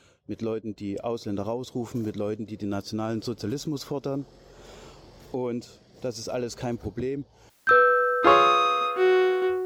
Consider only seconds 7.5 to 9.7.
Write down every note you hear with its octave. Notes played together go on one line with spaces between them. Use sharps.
B4 E6 G6
F4 G#4 C#5 D#6
F#4